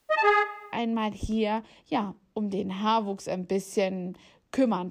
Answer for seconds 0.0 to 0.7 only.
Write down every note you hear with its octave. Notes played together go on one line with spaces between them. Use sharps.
D#5
A5
G#4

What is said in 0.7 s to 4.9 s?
einmal hier, ja, um den Haarwuchs ein bisschen kümmern